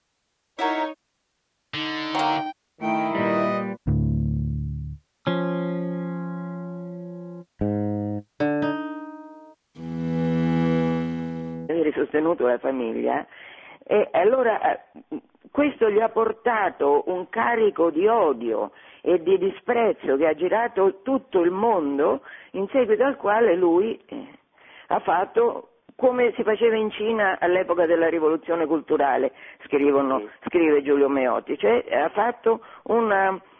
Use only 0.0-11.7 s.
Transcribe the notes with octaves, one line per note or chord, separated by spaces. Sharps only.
D#4 E4 F#4 A#4 C#5
D3 D#4
F#3 A#3 G5
D#3 A3 E4 G5
A#2 G3 B4 D#5
D2 A2
F3 C#4
G#2
D3
D#4
E2 E3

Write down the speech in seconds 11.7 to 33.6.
aver sostenuto la famiglia, e allora eh, questo gli ha portato un carico di odio e di disprezzo che ha girato tutto il mondo, in seguito al quale lui eh, ha fatto come si faceva in Cina all'epoca della rivoluzione culturale, scrivono, scrive Giulio Meotti, cioè ha fatto una,